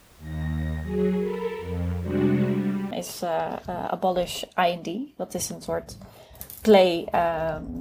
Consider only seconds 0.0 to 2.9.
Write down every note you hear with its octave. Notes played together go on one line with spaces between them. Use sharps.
D#2 A#6
F#3 G#4
A4 A#4 B5
F2
C3 G3 G#3 D4 F#4
G3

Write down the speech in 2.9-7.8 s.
is eh, eh, Abolish IND. Dat is een soort play ehm,